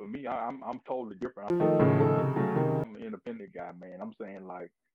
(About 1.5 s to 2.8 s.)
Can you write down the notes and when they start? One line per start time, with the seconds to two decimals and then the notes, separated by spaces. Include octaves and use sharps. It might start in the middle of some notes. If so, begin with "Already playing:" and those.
Already playing: F3
1.60 D#3 A3 D#4 A4
1.80 A2 C#3
1.99 A3 D#4 A4
2.18 C3
2.36 F#3 A3 C#4
2.56 C3 D#3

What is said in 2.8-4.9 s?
I'm an independent guy, man. I'm saying like